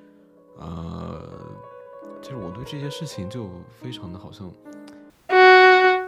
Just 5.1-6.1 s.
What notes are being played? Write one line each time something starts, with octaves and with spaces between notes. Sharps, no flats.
F#4